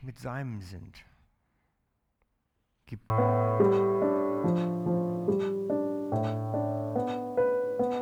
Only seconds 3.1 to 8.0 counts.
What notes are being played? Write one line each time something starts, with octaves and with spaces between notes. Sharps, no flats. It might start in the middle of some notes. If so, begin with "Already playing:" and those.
Already playing: A2
B3
G3
D4
F3
F3
G3
D4
A2
D4
B3
B4
B3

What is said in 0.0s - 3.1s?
mit seinem sind. Gib